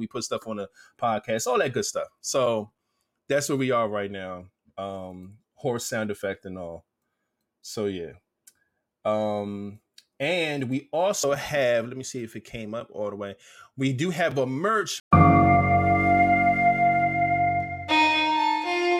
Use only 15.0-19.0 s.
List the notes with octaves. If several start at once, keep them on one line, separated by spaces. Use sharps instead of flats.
F#1 F5 D6
D#4
A5
F4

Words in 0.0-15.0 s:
we put stuff on the podcast, all that good stuff. So that's where we are right now. Um, horse sound effect and all. So yeah. Um, and we also have, let me see if it came up all the way. We do have a merch